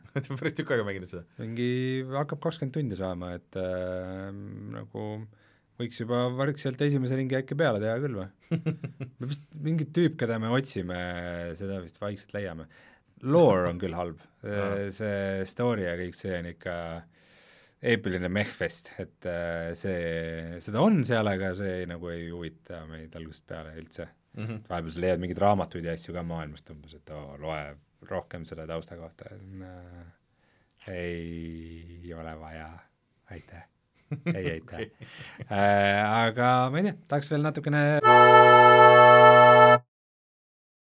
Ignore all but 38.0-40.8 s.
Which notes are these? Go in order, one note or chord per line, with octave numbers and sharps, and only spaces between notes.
B2 A4